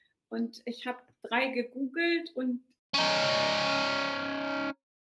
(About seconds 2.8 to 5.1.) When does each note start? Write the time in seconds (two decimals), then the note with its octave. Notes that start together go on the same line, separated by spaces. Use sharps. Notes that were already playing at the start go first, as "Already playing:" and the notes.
2.94 C#4 D#4